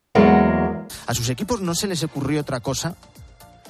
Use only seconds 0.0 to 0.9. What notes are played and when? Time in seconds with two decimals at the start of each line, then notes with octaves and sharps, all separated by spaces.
0.15 E2 F#3 G#3 A#3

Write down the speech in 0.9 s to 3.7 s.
a sus equipos no se les ocurrió otra cosa